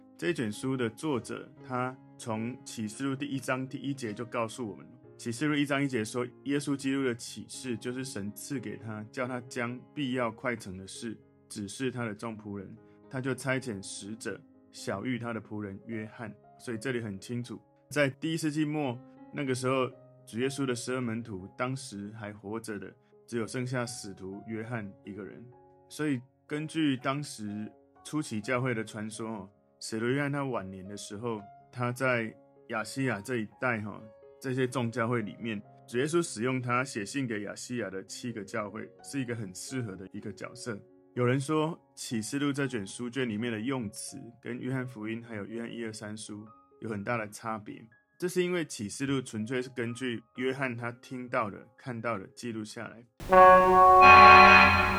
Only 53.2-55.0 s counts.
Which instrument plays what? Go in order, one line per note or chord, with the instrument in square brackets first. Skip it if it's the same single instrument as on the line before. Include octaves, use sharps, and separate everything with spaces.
[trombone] F#3
F#4
[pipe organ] F2 G3 G#5